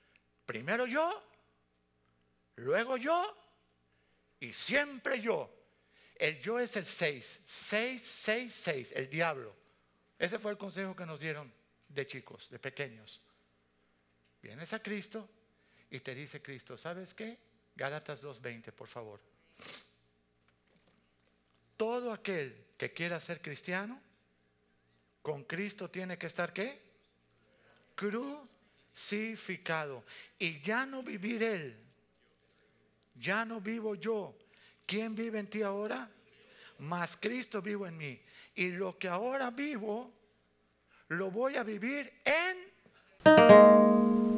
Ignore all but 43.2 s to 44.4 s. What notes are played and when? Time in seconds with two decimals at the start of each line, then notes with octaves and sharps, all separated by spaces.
43.26 D#4
43.37 A#3
43.49 G#3